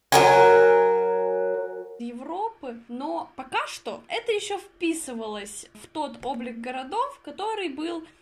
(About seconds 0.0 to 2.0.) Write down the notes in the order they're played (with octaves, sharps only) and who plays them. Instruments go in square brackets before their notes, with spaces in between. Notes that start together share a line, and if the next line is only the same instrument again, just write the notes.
[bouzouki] F#3 A#4 G#5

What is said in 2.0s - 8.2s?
Европы, но пока что это еще вписывалось в тот облик городов, который был